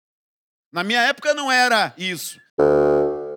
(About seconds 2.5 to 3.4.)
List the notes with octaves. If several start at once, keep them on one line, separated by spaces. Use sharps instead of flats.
D2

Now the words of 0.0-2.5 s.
Na minha época não era isso.